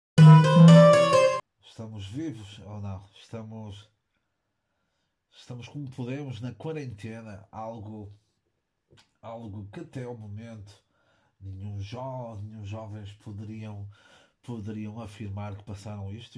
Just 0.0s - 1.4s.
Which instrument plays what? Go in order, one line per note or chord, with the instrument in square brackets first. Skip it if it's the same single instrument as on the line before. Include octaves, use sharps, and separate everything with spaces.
[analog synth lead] D#3 [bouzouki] B4
[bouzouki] C5
[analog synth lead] E3
[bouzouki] D5
C#5
C5